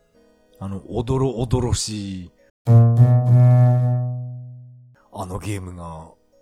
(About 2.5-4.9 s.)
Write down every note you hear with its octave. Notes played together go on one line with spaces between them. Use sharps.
A#2
B2
B2